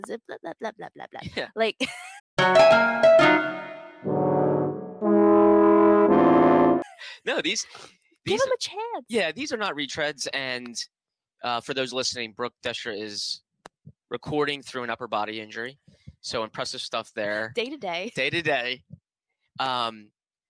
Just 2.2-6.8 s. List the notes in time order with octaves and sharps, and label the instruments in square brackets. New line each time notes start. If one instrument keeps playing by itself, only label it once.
[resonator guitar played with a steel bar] F#3 F#4
E5 G#5
A#3 G#5
E5
F#3 D#4 F4
[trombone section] G#2 B2 D3 F#3
G#3 E4
E2 A2 C4 D4 E4 F4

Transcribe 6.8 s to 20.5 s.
No, these give these them a chance. yeah, these are not retreads. And uh, for those listening, Brooke Destra is recording through an upper body injury. So impressive stuff there. Day to day. day to day. Um,